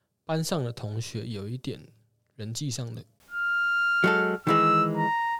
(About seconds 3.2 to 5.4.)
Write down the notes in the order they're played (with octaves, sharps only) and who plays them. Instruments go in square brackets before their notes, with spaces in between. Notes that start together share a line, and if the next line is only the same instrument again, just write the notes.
[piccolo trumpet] F6
[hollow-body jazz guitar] F#3 G#3 A4
[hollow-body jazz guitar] D#3 E3 G#3 [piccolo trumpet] E6
[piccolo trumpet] A#5